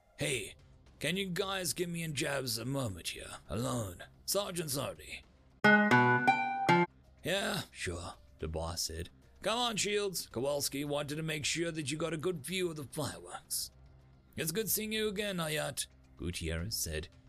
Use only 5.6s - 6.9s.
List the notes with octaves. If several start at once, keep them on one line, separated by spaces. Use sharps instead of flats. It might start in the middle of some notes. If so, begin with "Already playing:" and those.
G#3
B2
G5
F3